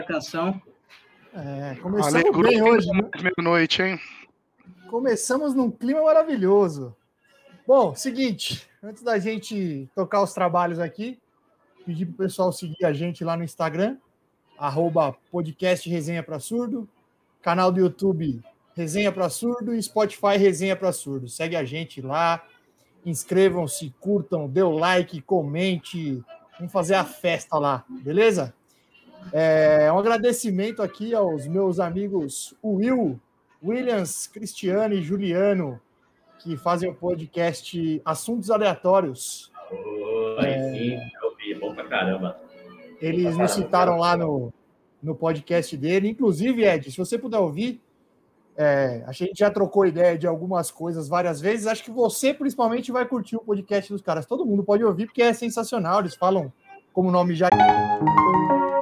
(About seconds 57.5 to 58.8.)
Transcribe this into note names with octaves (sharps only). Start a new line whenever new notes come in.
G#2 G#5
F#5
G#5
G#2
D#3
A#5
C6
F#3
A#5
C#4